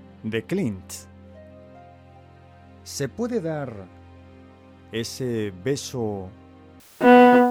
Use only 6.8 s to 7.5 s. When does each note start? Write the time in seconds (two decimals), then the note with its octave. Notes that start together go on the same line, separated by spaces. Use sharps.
7.02 B3